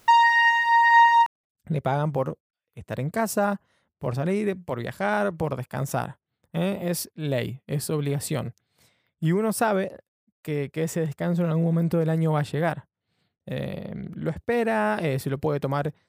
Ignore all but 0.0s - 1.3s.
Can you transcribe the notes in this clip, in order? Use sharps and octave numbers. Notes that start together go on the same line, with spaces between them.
A#5